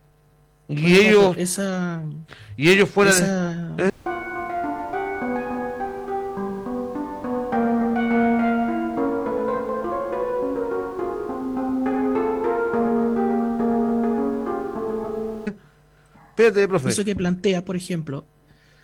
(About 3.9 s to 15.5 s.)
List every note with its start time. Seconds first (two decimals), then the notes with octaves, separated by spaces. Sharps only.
4.06 F4 F#5
4.36 F4
4.50 F5
4.64 D4
4.93 G4 F#5
5.22 B3
5.36 G#5
5.50 B3
5.80 G4 G5
6.08 G4
6.37 G3
6.66 B3
6.95 D4
7.24 B3
7.52 A#3 G5
7.81 A#3
7.96 F#5
8.11 A#3
8.39 A#3 F5
8.68 E4
8.97 C#4 A#4
9.26 A3 B4
9.48 C5
9.55 A3
9.69 C5
9.84 F4
9.92 C#5
10.12 F#4 B4
10.20 C5
10.29 B4
10.42 C#4
10.56 A#4
10.71 F#4
10.99 F4 G#4
11.29 C4
11.57 C4
11.86 C4 G#4
12.15 F4 A4
12.44 F4 A#4
12.73 A#3 G#4
13.01 A#3
13.16 G4
13.30 A#3
13.59 A#3 G#4
13.89 A#3
14.04 G#4
14.18 C#4
14.46 F4 G4
14.76 A3
14.90 G#4
15.04 A3